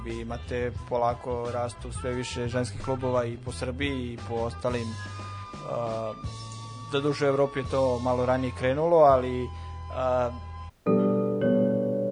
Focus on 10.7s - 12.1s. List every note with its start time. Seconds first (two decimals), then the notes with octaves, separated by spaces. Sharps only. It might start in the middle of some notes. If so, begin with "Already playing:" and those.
10.86 B2 G3 B3 D4 A4
11.41 B2 G3 B3 D4 C#5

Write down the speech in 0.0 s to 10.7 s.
Vi imate polako rastu sve više ženskih klubova i po Srbiji i po ostalim uh, za duše u Evropi je to malo ranije krenulo, ali uh,